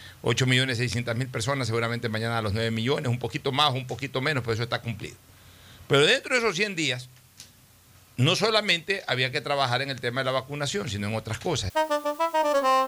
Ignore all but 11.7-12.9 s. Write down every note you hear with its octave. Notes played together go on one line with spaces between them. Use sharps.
D#4
D4
D4
E4
D#4
D4
C#4
C4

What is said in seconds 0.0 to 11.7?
8.600.000 personas, seguramente mañana a los 9 millones, un poquito más, un poquito menos, pero eso está cumplido. Pero dentro de esos 100 días, no solamente había que trabajar en el tema de la vacunación, sino en otras cosas,